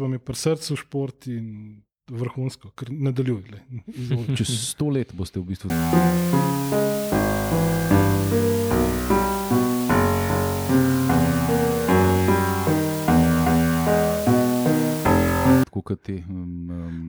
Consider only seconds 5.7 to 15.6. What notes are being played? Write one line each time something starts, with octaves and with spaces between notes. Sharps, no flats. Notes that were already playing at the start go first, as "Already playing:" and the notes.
Already playing: E2
F3
C#3
G#3
G#1
E3
G2
A#3
B1
G3
B2
F#1
F#1
C3
E2
A#3
F#2
G3
D#3
E2
E2
G#3
B2
D#3
F1
C3